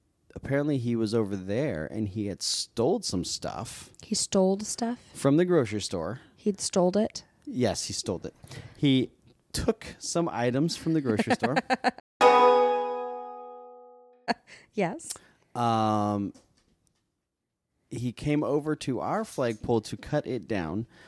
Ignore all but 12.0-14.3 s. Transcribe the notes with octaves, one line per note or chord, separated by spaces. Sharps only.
B3 G#4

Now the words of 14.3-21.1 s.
Yes. Um, he came over to our flagpole to cut it down.